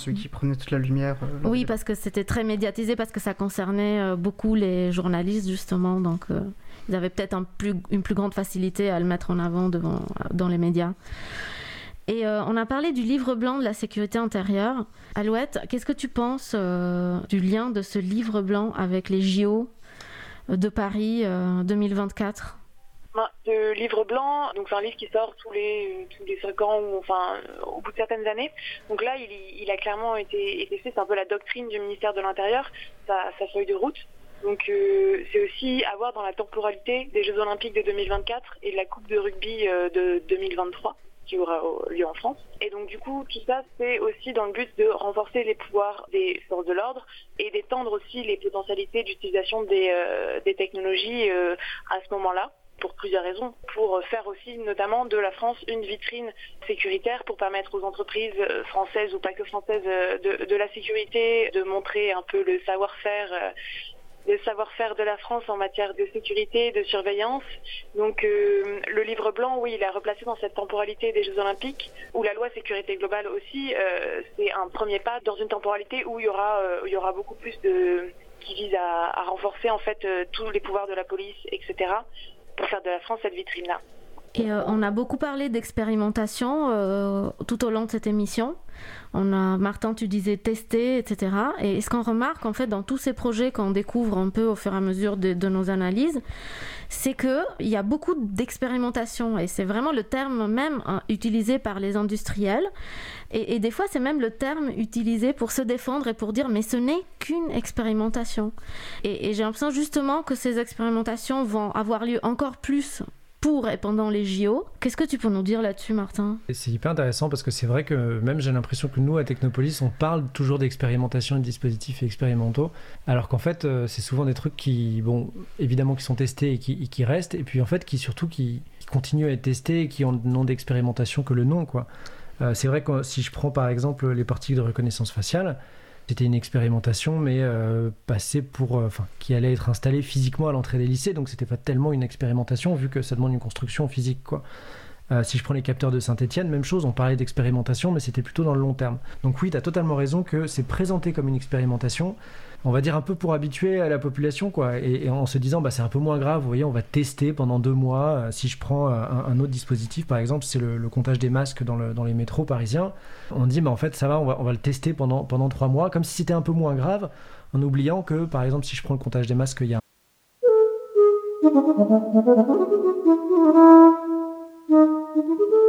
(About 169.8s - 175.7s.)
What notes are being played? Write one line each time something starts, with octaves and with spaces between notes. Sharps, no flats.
B4
A4
G#4
D#4
C#4
D#4
G#3
A3
A3
B3
A3
C#4
G#4
F#4
G#4
F#4
E4
F#4
E4
D#4
E4
D#4
D#4
E4
G#4
A4